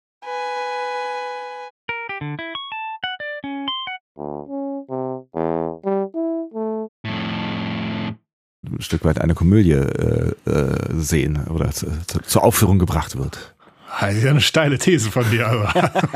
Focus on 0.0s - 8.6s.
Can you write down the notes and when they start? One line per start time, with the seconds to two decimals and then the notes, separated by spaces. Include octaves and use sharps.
0.25 B4 G#5
1.89 A#4
2.09 G4
2.21 D3
2.39 E4
2.55 C#6
2.72 A5
3.04 F#5
3.20 D5
3.44 C#4
3.68 C6
3.87 F#5
4.18 D2
4.49 C#4
4.90 C3
5.35 E2
5.85 G3
6.15 E4
6.54 A3
7.05 F2 A2